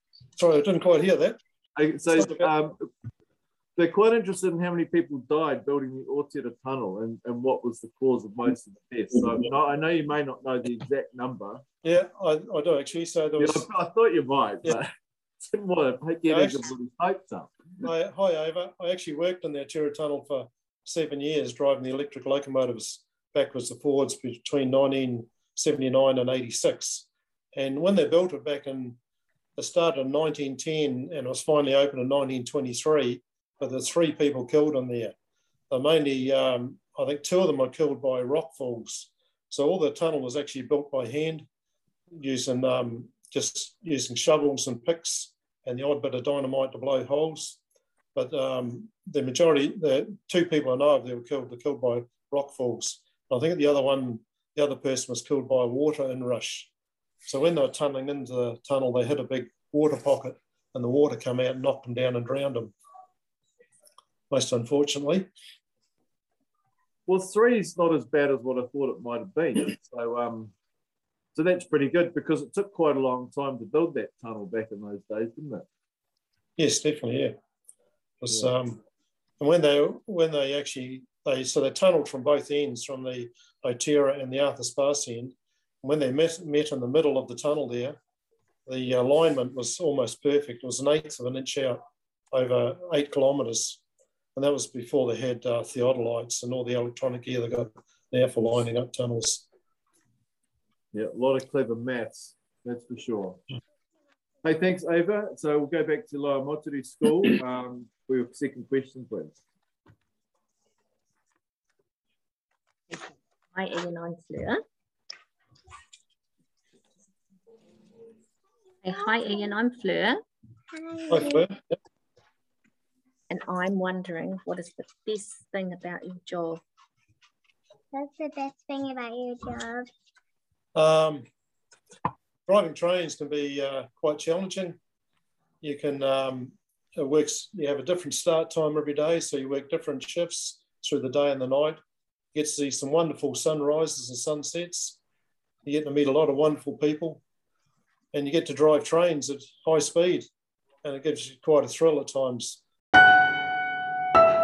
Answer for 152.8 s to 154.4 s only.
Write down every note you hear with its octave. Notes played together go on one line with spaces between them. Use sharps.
F#5 F#6
E5 E6